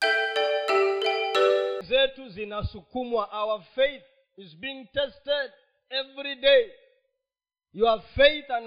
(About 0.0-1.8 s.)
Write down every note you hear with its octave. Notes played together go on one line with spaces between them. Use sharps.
A4 E5 G5 G6
A4 D5 G5
G4 E5 G5 E6
A4 E5 G5
G4 B4 D5 E6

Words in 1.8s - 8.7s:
zetu zinasukumwa. Our faith is being tested every day. Your faith and